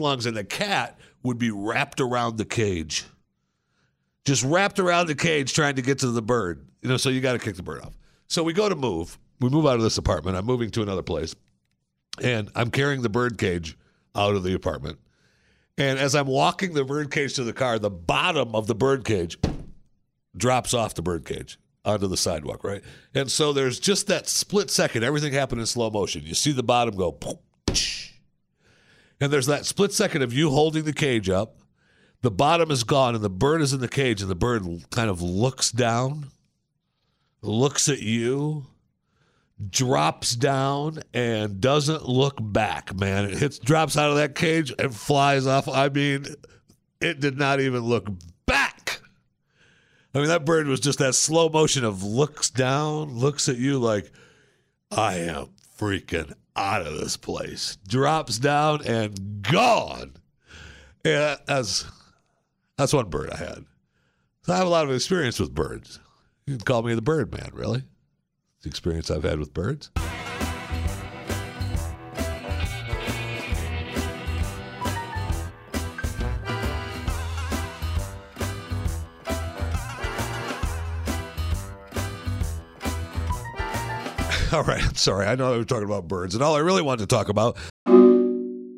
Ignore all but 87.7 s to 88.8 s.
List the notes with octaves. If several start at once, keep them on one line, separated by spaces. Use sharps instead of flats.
G3 B3 D4 F4 F#4 D5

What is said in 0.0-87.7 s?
lungs, and the cat would be wrapped around the cage just wrapped around the cage trying to get to the bird. You know, so you got to kick the bird off. So we go to move. We move out of this apartment. I'm moving to another place. And I'm carrying the bird cage out of the apartment. And as I'm walking the bird cage to the car, the bottom of the bird cage drops off the bird cage onto the sidewalk, right? And so there's just that split second, everything happened in slow motion. You see the bottom go, and there's that split second of you holding the cage up the bottom is gone and the bird is in the cage and the bird kind of looks down looks at you drops down and doesn't look back man it hits drops out of that cage and flies off i mean it did not even look i mean that bird was just that slow motion of looks down looks at you like i am freaking out of this place drops down and gone yeah, that's that's one bird I had. So I have a lot of experience with birds. You can call me the bird man, really. The experience I've had with birds. All right, I'm sorry. I know I was talking about birds, and all I really wanted to talk about